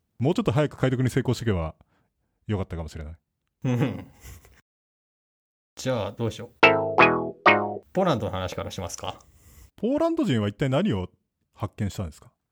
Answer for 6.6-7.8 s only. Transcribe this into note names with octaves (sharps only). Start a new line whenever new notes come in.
G#1 C4 E4 A4 A#4 E5
E2 B2 E3 G#3 G#5
G#2 D#4 F4 F#4 D5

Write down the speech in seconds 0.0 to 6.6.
もうちょっと早く解読に成功していけばよかったかもしれない。じゃあどうしよう。